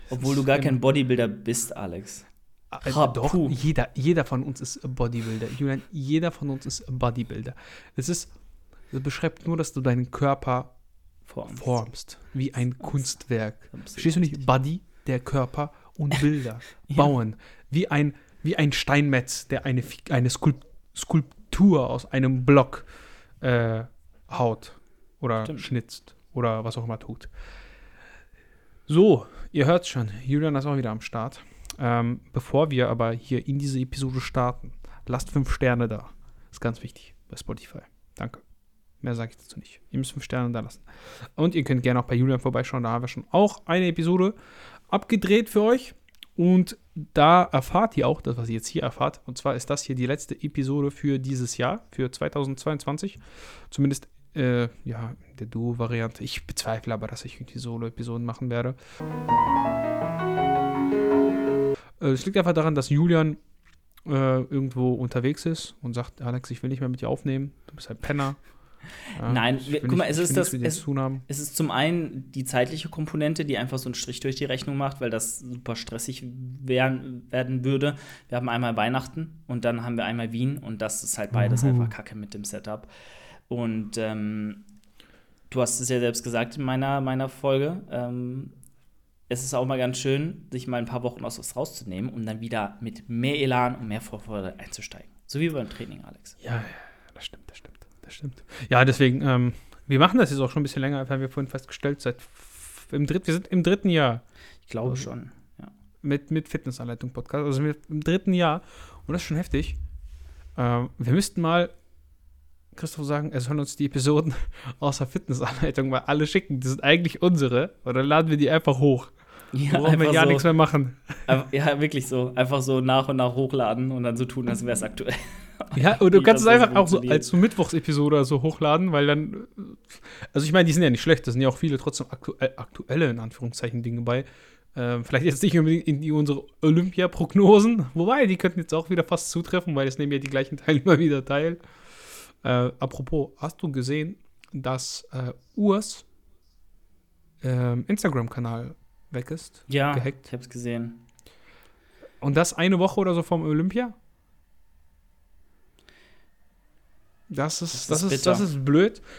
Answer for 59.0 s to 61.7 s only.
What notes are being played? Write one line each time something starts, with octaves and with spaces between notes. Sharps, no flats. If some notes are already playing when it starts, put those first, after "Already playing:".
Already playing: D#3 B3
B3
A#2 A#5
B5
C#4 A#5
G#5
A#2 E5
D#4
E3
F#4
C#3 F#5
C#4
F#2
G#3
F#2 E5
G#3
C#3